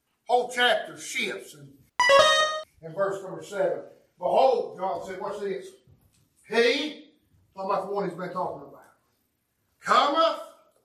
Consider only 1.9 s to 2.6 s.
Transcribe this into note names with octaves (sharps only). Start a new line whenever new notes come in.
B5
C#5
D#5